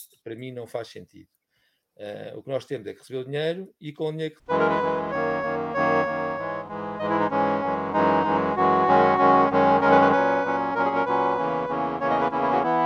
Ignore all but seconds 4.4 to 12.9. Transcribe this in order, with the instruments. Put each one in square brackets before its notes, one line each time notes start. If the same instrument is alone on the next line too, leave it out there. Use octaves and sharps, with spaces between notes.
[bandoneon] F#2 E3 G#3 B4
A#4
B4
F#2 E3 G#3
F#2 D#3 A#3 C#5
F#2 D#3 A#3
F#2 D#3 A#3 C#5
F#2 D#3 A#3
G#2 E3 G#3
G#2 E3 G#3
G#2 E3 G#3 D#5
E4
D#4
G#2 E3 G#3 C#4
F#2 E3 G#3
F#2 E3 G#3 D#4
F#2 E3 G#3
F#2 E3 G#3 F#4
F#2 D#3 G#3 C#4
F#2 D#3 G#3 C#4
F#2 D#3 G#3 C#4
F#2 D#3 G#3 C#4 A#4
B4
B4
A#2 F#3 C#4 B4
A#2 F#3 C#4
A#2 F#3 C#4 A#4
G#4
A#4
A#2 F#3 C#4 B4
E2 C#3 E3 A#3 C#4
E2 C#3 E3 A#3 C#4
E2 C#3 E3 A#3 C#4 C#5
D#5
B4
E2 C#3 E3 A#3 C#4 E4
E4
F#4
E3 B3 E4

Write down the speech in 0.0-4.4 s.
para mim não faz sentido. Uh, o que nós temos é que receber o dinheiro e com o dinheiro que